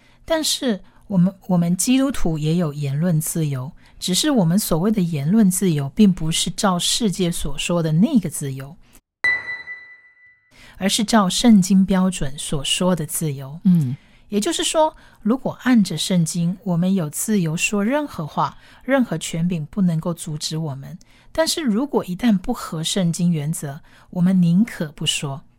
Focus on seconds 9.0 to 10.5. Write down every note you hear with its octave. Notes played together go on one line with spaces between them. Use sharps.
B6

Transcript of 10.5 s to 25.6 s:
而是照圣经标准所说的自由。嗯。也就是说，如果按着圣经，我们有自由说任何话，任何权柄不能够阻止我们。但是如果一旦不合圣经原则，我们宁可不说，